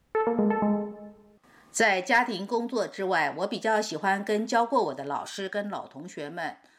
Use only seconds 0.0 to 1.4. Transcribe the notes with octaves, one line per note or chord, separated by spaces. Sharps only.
A4
A#3
G#3
A4
G#3